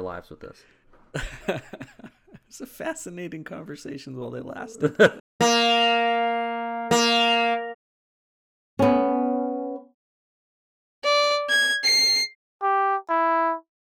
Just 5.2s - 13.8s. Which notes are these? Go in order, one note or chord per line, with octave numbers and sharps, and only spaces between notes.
A#3
A#3
B3 C#4
D5
G#6
C7
G4
E4